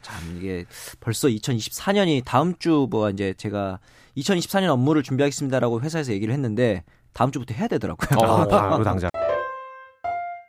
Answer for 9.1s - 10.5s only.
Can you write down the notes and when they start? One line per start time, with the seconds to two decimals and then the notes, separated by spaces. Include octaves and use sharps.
9.14 E5
9.22 D5
9.29 C5
10.04 F5